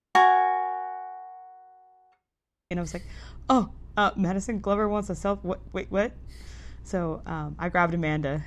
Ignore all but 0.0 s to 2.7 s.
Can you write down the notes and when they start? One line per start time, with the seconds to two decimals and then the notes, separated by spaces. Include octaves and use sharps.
0.15 F#4 A#4 G#5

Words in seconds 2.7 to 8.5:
And I was like, Oh, uh, Madison Glover wants a selfie. What? Wait, what? So um, I grabbed Amanda.